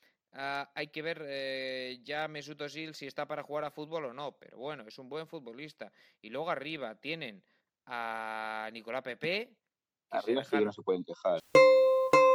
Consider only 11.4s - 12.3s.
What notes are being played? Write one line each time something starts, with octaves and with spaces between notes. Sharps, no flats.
C5
C5